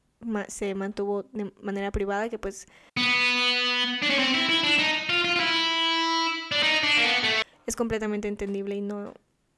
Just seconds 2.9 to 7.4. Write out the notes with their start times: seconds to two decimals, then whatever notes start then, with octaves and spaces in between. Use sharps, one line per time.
2.97 B3
4.02 D4
4.10 C#4
4.19 C4
4.34 E4
4.49 E4
4.64 D4
4.79 D#4
5.10 F4
5.25 F4
5.36 F4
5.40 E4
6.52 D4
6.63 D#4
6.83 D4
6.97 A#3
7.03 B3
7.23 A3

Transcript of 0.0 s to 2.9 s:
se mantuvo de manera privada, que pues